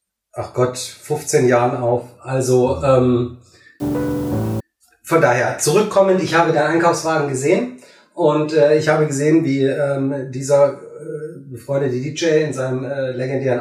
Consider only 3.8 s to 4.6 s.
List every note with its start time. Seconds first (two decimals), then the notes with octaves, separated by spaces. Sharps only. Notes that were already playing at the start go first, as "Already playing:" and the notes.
Already playing: E1 D2 D3 G3 D4
3.95 B4
4.31 A1 A2 G3